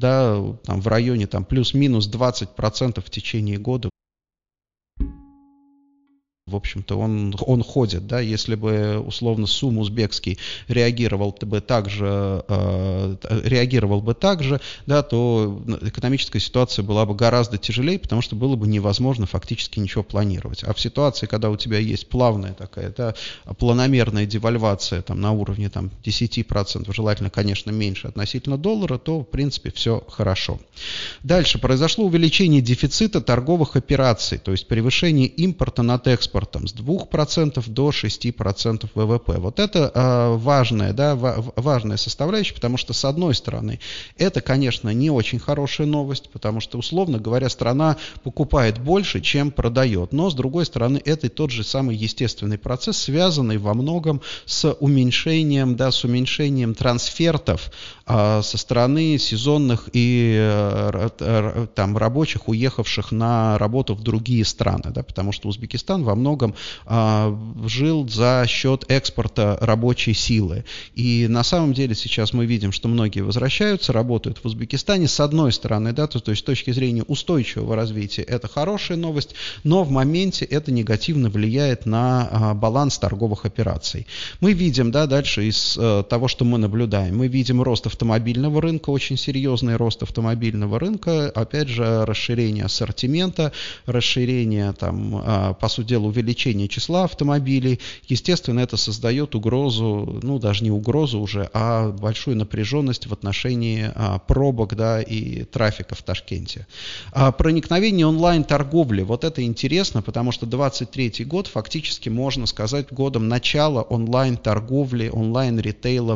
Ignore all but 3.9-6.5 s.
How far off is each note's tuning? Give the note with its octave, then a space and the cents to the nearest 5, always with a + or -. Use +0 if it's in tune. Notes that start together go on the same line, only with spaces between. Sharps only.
C#4 +20